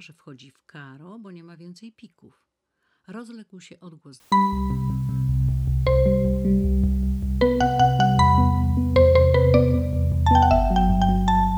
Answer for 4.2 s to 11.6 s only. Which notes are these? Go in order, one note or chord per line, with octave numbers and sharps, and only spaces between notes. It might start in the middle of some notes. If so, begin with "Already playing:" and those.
G3 B5
C2
C3
C3
C3
C2
C2
C2
C2 C5
G3
C2
G3
C2
C2
C2
C2
B3 B4
C3 F#5
C3 F#5
G3 F#5
E2 B5
B3
E2
B3
E2 C5
C3 C5
C3 B4
B3 D5
C3
E2
E2
A5
B3 G5
F#5
G1 E5
F#3
G5
G2
G5
F#3
G1 A5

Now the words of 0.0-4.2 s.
że wchodzi w karo, bo nie ma więcej pików. Rozległ się odgłos